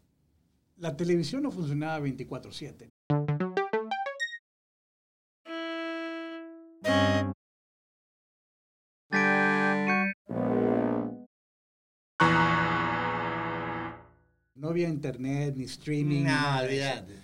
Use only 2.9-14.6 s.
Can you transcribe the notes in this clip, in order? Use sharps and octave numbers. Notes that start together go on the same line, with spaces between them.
D3
D3
F#3
G4
A3
G5
C#5
A#6
E4
G2 C4 C#4 D#5
D3 G3 G4 G5 G#5 A6 B6 D7
F#4 G6 C#7 D#7
A#1 G#3 B3
A#1 E2 E3 A#5 C#6 F#6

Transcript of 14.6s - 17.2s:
No había internet, ni streaming. No, nada olvídate.